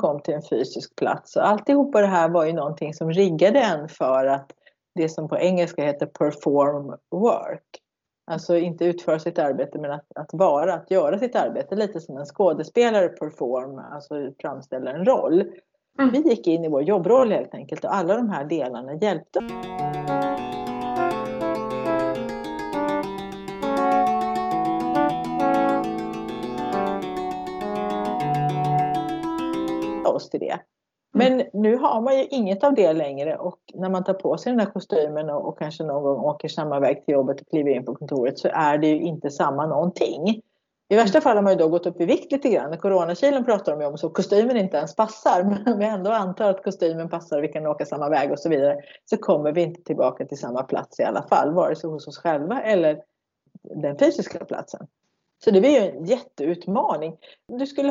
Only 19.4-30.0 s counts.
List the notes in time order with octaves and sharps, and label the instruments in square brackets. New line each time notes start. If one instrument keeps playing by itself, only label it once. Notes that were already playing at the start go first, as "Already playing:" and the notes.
Already playing: [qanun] A#3
F#3
F#3
D3
F#3
[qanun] G#3 [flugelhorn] C#4
[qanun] D4
B2
G#3
B3
D4
[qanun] C3 [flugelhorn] F4
[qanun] A3
A3
[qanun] A3 [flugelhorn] E4
[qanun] A3
C3
[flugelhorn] E4 [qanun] G#4
[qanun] G#4
A#3
G#4
D#4
G#4
[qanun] G3 [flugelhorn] D4
[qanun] G3
G3
G3
G3
G3
[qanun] A3 [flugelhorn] C#4
[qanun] F#4
A3
A3
F#4
F#4
E3
E3
B3
[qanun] E3 [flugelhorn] D4
[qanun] E3
B3
[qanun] A3 [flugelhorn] C#4
[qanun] A3
G4
A3
G4
A3
B2
B2
D4
[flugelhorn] G3 [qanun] A3
[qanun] D4
F#3
F#4
F#4
F#4
[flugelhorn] G#3 [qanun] F#4
[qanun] F#3
D#4
B3
D3
D3
F#3
D3
D3
E4
E4
E4
C4
G3
G3
G#3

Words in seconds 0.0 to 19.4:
kom till en fysisk plats. Och alltihopa det här var ju någonting som riggade en för att det som på engelska heter perform work. Alltså inte utföra sitt arbete men att, att vara, att göra sitt arbete lite som en skådespelare perform, alltså framställer en roll. Mm. Vi gick in i vår jobbroll helt enkelt och alla de här delarna hjälpte